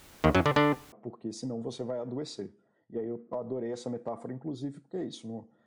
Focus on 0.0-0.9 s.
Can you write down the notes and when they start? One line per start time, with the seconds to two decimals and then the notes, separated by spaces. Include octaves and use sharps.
0.24 D#2 D#3
0.35 F#2 F#3
0.46 D3 D4
0.56 D3 D4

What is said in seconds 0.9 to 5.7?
Porque senão você vai adoecer. E aí eu adorei essa metáfora, inclusive, porque é isso.